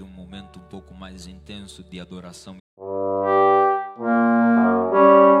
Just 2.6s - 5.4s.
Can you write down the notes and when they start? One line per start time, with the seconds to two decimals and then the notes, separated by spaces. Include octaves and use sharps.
2.80 G2
3.21 G4
3.99 A#2 A#3
4.55 F#2
4.91 G3 C#4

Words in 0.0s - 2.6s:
um momento um pouco mais intenso de adoração